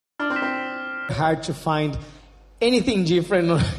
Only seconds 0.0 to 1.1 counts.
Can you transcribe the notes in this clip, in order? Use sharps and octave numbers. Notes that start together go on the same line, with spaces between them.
D4 F6
C4
B6 E7
C4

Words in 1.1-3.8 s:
hard to find anything different